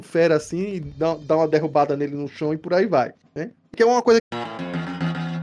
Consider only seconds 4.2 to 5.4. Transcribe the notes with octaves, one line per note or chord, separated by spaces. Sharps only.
A#2
A2
F2
E2
F2
E2
E2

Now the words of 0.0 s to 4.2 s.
o Fera assim e dá, dá uma derrubada nele no chão e por aí vai, né? Que é uma coisa